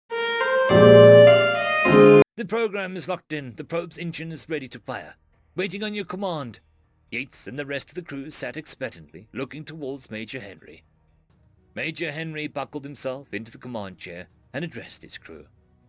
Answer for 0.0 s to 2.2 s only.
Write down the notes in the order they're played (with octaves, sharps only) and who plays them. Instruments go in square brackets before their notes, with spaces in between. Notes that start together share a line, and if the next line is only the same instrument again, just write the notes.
[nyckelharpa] A#4
C5
[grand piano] A#2 F3 G#3 C4 G4 [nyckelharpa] D5
[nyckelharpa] F5
D#5
[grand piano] D3 G#3 C4 [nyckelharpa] F4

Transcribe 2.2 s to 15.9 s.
The program is locked in. The probe's engine is ready to fire. Waiting on your command. Yates and the rest of the crew sat expectantly, looking towards Major Henry. Major Henry buckled himself into the command chair and addressed his crew.